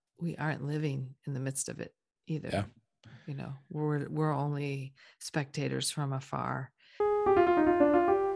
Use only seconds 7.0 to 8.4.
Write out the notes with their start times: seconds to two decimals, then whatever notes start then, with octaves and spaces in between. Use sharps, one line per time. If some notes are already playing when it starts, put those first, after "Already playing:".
Already playing: G#4
7.26 G4
7.37 F4
7.47 F4
7.57 D#4
7.67 F4
7.80 D4
7.94 F4
8.08 G4